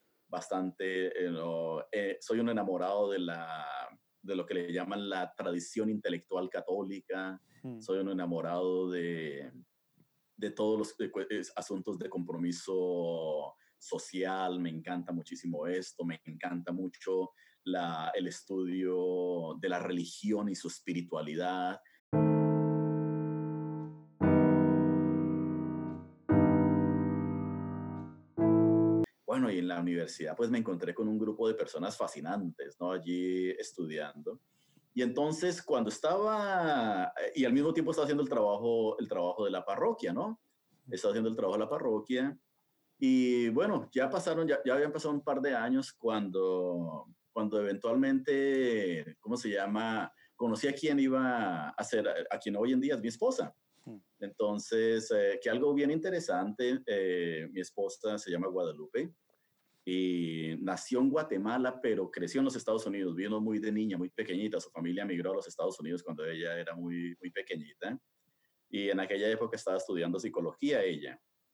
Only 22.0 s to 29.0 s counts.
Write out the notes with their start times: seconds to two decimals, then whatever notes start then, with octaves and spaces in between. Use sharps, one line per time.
22.13 D#3 A3 C4
24.20 F#2 D#3 G3 B3 D#4
26.29 G2 D#3 G3 B3 D#4
28.37 A2 E3 A3 E4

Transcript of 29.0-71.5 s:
bueno, y en la universidad pues me encontré con un grupo de personas fascinantes, ¿no? Allí estudiando. Y entonces cuando estaba, y al mismo tiempo estaba haciendo el trabajo, el trabajo de la parroquia, ¿no? Estaba haciendo el trabajo de la parroquia. Y bueno, ya pasaron, ya, ya habían pasado un par de años cuando, cuando eventualmente, ¿cómo se llama? Conocí a quien iba a ser, a quien hoy en día es mi esposa. Entonces, eh, que algo bien interesante, eh, mi esposa se llama Guadalupe y nació en Guatemala, pero creció en los Estados Unidos, vino muy de niña, muy pequeñita, su familia migró a los Estados Unidos cuando ella era muy, muy pequeñita y en aquella época estaba estudiando psicología ella.